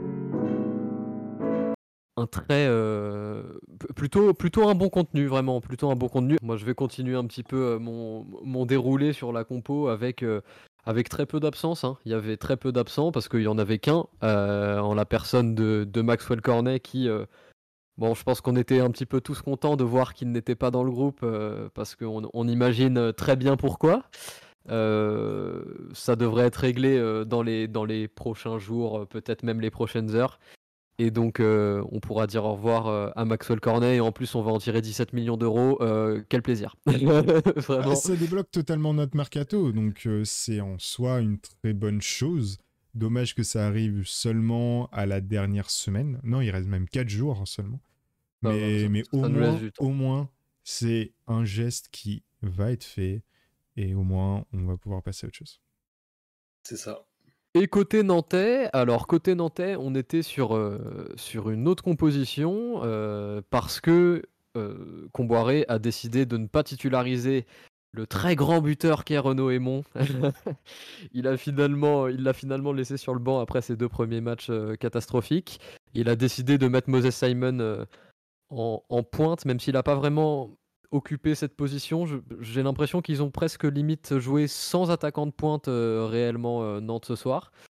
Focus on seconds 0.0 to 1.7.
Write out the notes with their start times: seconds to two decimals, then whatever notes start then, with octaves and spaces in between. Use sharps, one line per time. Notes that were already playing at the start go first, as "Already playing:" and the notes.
Already playing: C#3 F#3 A3
0.32 A2 G#3 B3 D#4 F#4
1.39 E3 A3 C#4 E4 B4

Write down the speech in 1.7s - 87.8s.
un très. plutôt, plutôt un bon contenu, vraiment, plutôt un bon contenu. Moi, je vais continuer un petit peu mon, mon déroulé sur la compo avec. avec très peu d'absence, hein. il y avait très peu d'absents parce qu'il y en avait qu'un en la personne de, de Maxwell Cornet qui, Bon, je pense qu'on était un petit peu tous contents de voir qu'il n'était pas dans le groupe euh, parce qu'on on imagine très bien pourquoi. Euh, ça devrait être réglé euh, dans, les, dans les prochains jours, euh, peut-être même les prochaines heures. Et donc, euh, on pourra dire au revoir euh, à Maxwell Cornet. Et en plus, on va en tirer 17 millions d'euros. Euh, quel plaisir. Ah, Ça débloque totalement notre mercato, donc euh, c'est en soi une très bonne chose. Dommage que ça arrive seulement à la dernière semaine. Non, il reste même 4 jours seulement. Mais mais au, moins, au moins, c'est un geste qui va être fait et au moins, on va pouvoir passer à autre chose. C'est ça. Et côté nantais, alors côté nantais, on était sur, euh, sur une autre composition euh, parce que Comboiré a décidé de ne pas titulariser le très grand buteur qu'est Renaud Aymon. il a finalement, il l'a finalement laissé sur le banc après ses deux premiers matchs catastrophiques. Il a décidé de mettre Moses Simon en, pointe, même s'il n'a pas vraiment occupé cette position. J'ai l'impression qu'ils ont presque limite joué sans attaquant de pointe réellement Nantes ce soir